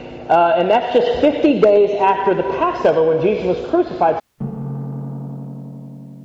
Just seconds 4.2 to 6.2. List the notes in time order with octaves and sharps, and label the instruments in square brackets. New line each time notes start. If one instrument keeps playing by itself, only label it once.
[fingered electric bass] C#3 F#3 A3